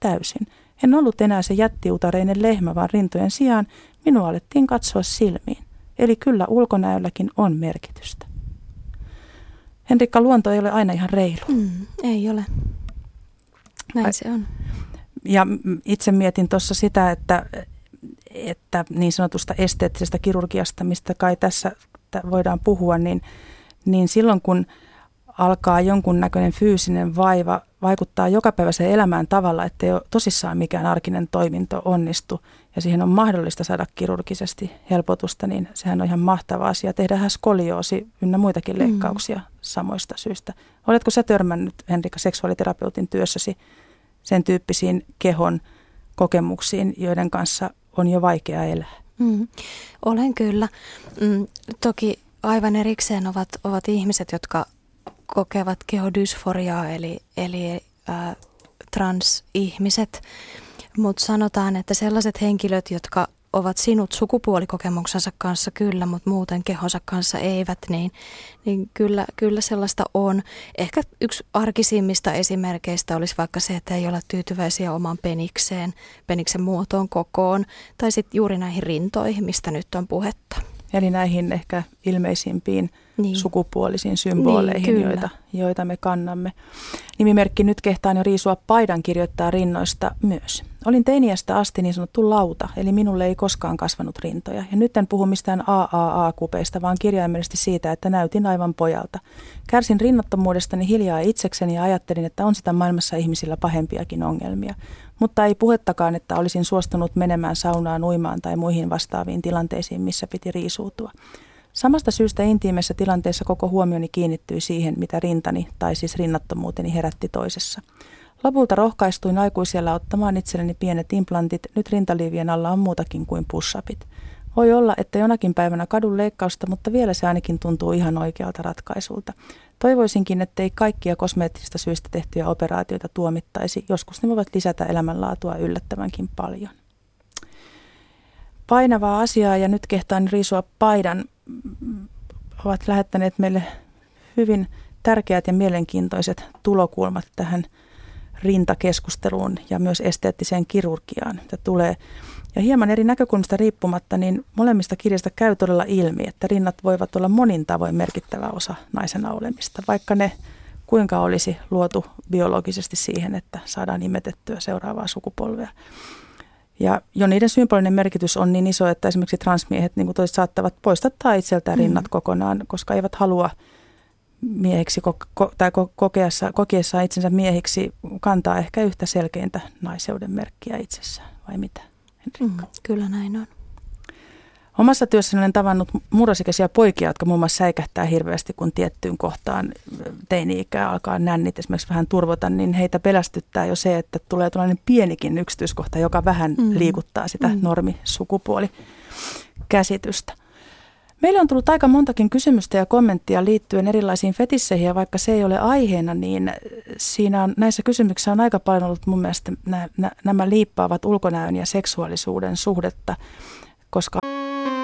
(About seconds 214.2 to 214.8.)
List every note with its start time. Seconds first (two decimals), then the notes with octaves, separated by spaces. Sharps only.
214.23 C#4
214.65 C4